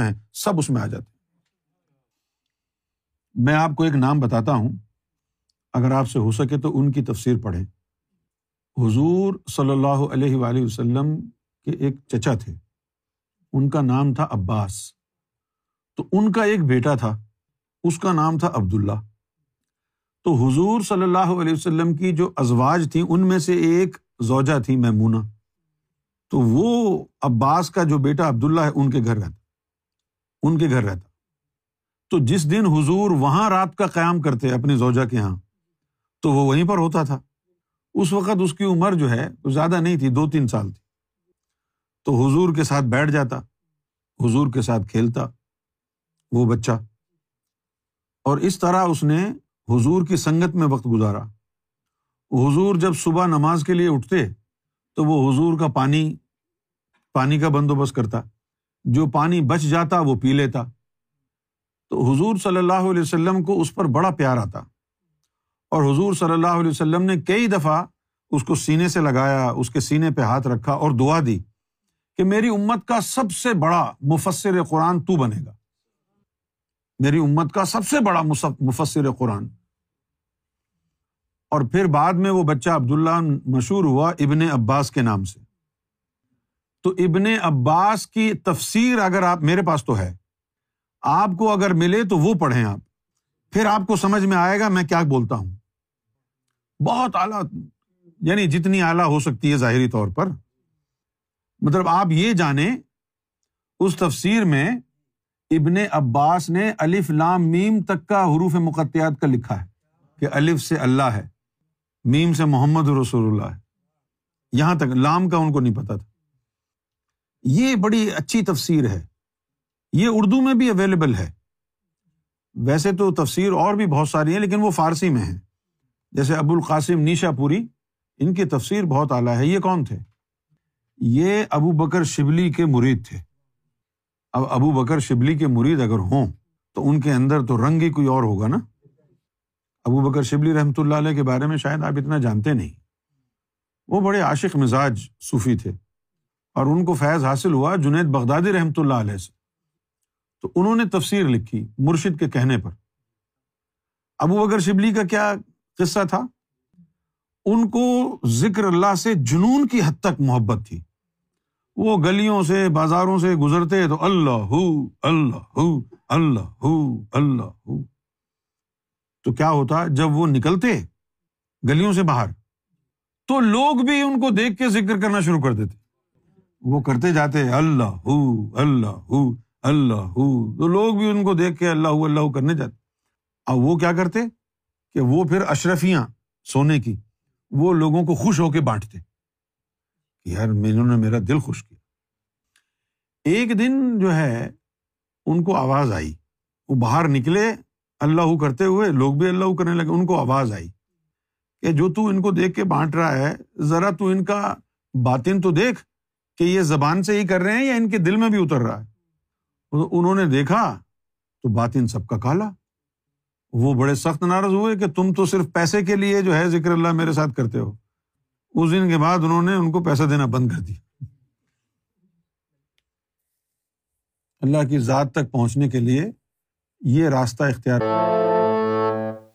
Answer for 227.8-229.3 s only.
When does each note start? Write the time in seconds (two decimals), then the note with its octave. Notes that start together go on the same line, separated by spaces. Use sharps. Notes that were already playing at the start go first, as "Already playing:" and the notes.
Already playing: A2 A3 A4
227.89 F3
228.12 A2
228.34 A2
228.57 A2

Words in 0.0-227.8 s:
ہیں، سب اس میں آ جاتے میں آپ کو ایک نام بتاتا ہوں۔ اگر آپ سے ہو سکے تو ان کی تفسیر پڑھیں۔ حضور صلی اللہ علیہ وآلہ وسلم کے ایک چچا تھے۔ ان کا نام تھا عباس۔ تو ان کا ایک بیٹا تھا، اس کا نام تھا عبداللہ۔ تو حضور صلی اللہ علیہ وسلم کی جو ازواج تھیں، ان میں سے ایک زوجہ تھی، میمونہ۔ تو وہ عباس کا جو بیٹا عبداللہ ہے، ان کے گھر رہتا۔ ان کے گھر رہتا۔ تو جس دن حضور وہاں رات کا قیام کرتے اپنی زوجہ کے یہاں تو وہ وہیں پر ہوتا تھا۔ اس وقت اس کی عمر جو ہے زیادہ نہیں تھی، دو تین سال تھی۔ تو حضور کے ساتھ بیٹھ جاتا، حضور کے ساتھ کھیلتا۔ وہ بچہ۔ اور اس طرح اس نے حضور کی سنگت میں وقت گزارا۔ حضور جب صبح نماز کے لیے اٹھتے تو وہ حضور کا پانی پانی کا بندوبست کرتا۔ جو پانی بچ جاتا وہ پی لیتا۔ تو حضور صلی اللہ علیہ وسلم کو اس پر بڑا پیار آتا۔ اور حضور صلی اللہ علیہ وسلم نے کئی دفعہ اس کو سینے سے لگایا، اس کے سینے پہ ہاتھ رکھا اور دعا دی کہ میری امت کا سب سے بڑا مفسر قرآن تو بنے گا۔ میری امت کا سب سے بڑا مفسر قرآن۔ اور پھر بعد میں وہ بچہ عبداللہ مشہور ہوا ابن عباس کے نام سے۔ تو ابن عباس کی تفسیر اگر آپ میرے پاس تو ہے۔ آپ کو اگر ملے تو وہ پڑھیں آپ۔ پھر آپ کو سمجھ میں آئے گا میں کیا بولتا ہوں۔ بہت اعلیٰ یعنی جتنی اعلیٰ ہو سکتی ہے ظاہری طور پر۔ مطلب آپ یہ جانیں، اس تفسیر میں ابن عباس نے الف لام میم تک کا حروف مقتیات کا لکھا ہے کہ الف سے اللہ ہے، میم سے محمد رسول اللہ ہے۔ یہاں تک لام کا ان کو نہیں پتا تھا۔ یہ بڑی اچھی تفسیر ہے۔ یہ اردو میں بھی اویلیبل ہے۔ ویسے تو تفسیر اور بھی بہت ساری ہیں، لیکن وہ فارسی میں ہے جیسے ابو القاسم نیشا پوری، ان کی تفسیر بہت اعلیٰ ہے۔ یہ کون تھے؟ یہ ابو بکر شبلی کے مرید تھے۔ اب ابو بکر شبلی کے مرید اگر ہوں تو ان کے اندر تو رنگ ہی کوئی اور ہوگا نا؟ ابو بکر شبلی رحمۃ اللہ علیہ کے بارے میں شاید آپ اتنا جانتے نہیں۔ وہ بڑے عاشق مزاج صوفی تھے اور ان کو فیض حاصل ہوا جنید بغدادی رحمۃ اللہ علیہ سے۔ تو انہوں نے تفسیر لکھی مرشد کے کہنے پر۔ ابو بکر شبلی کا کیا قصہ تھا؟ ان کو ذکر اللہ سے جنون کی حد تک محبت تھی۔ وہ گلیوں سے بازاروں سے گزرتے تو اللہ ہو اللہ ہو اللہ ہو اللہ ہو۔ تو کیا ہوتا جب وہ نکلتے گلیوں سے باہر؟ تو لوگ بھی ان کو دیکھ کے ذکر کرنا شروع کر دیتے۔ وہ کرتے جاتے اللہ ہو اللہ ہو اللہ ہو۔ تو لوگ بھی ان کو دیکھ کے اللہ اللہ کرنے جاتے۔ اب وہ کیا کرتے کہ وہ پھر اشرفیاں سونے کی، وہ لوگوں کو خوش ہو کے بانٹتے۔ کہ یار انہوں نے میرا دل خوش کیا۔ ایک دن جو ہے، ان کو آواز آئی۔ وہ باہر نکلے، اللہ کرتے ہوئے، لوگ بھی اللہ کرنے لگے، ان کو آواز آئی کہ جو تو ان کو دیکھ کے بانٹ رہا ہے، ذرا تو ان کا باطن تو دیکھ کہ یہ زبان سے ہی کر رہے ہیں یا ان کے دل میں بھی اتر رہا ہے۔ انہوں نے دیکھا تو باطن سب کا کالا۔ وہ بڑے سخت ناراض ہوئے کہ تم تو صرف پیسے کے لیے جو ہے ذکر اللہ میرے ساتھ کرتے ہو۔ اس دن کے بعد انہوں نے ان کو پیسہ دینا بند کر دیا۔ اللہ کی ذات تک پہنچنے کے لیے یہ راستہ اختیار